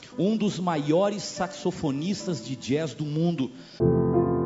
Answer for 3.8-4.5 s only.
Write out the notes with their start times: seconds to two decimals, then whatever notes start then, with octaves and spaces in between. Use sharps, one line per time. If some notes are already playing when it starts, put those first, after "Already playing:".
Already playing: E2 C3 F3 A3
4.13 F4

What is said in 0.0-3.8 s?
um dos maiores saxofonistas de jazz do mundo.